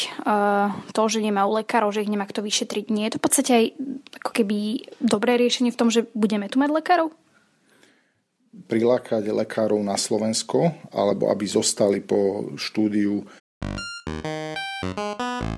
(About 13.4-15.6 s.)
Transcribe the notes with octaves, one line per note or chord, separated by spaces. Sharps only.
G1
F6
D#2
D#3
G5
F#2
G#3
B3
A1